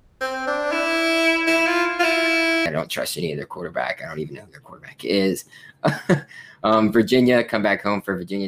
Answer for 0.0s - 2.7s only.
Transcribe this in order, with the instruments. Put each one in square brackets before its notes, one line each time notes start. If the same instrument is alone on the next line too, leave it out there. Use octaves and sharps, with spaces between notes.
[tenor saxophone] C4
D4
E4
E4
F4
F4
E4